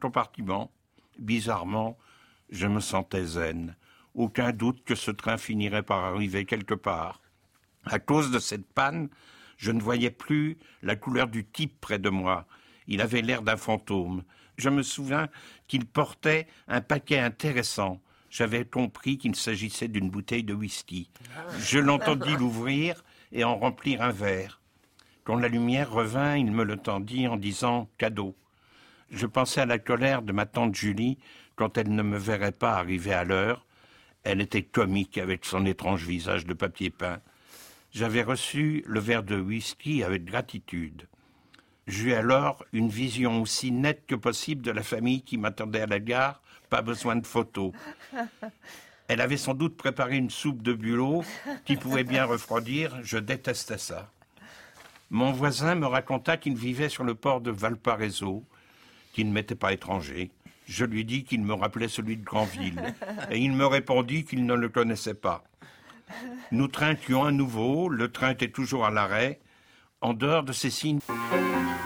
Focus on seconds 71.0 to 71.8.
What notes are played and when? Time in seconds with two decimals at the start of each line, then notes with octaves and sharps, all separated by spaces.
71.09 A#2
71.31 F#3 C#4 F#4 C5
71.53 F2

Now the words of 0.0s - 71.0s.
compartiment. Bizarrement, je me sentais zen. Aucun doute que ce train finirait par arriver quelque part. À cause de cette panne, je ne voyais plus la couleur du type près de moi. Il avait l'air d'un fantôme. Je me souviens qu'il portait un paquet intéressant. J'avais compris qu'il s'agissait d'une bouteille de whisky. Je l'entendis l'ouvrir et en remplir un verre. Quand la lumière revint, il me le tendit en disant cadeau. Je pensais à la colère de ma tante Julie quand elle ne me verrait pas arriver à l'heure. Elle était comique avec son étrange visage de papier peint. J'avais reçu le verre de whisky avec gratitude. J'eus alors une vision aussi nette que possible de la famille qui m'attendait à la gare, pas besoin de photos. Elle avait sans doute préparé une soupe de bulot qui pouvait bien refroidir, je détestais ça. Mon voisin me raconta qu'il vivait sur le port de Valparaiso, qu'il ne m'était pas étranger. Je lui dis qu'il me rappelait celui de Granville, et il me répondit qu'il ne le connaissait pas. Nous trinquions à nouveau, le train était toujours à l'arrêt, en dehors de ces signes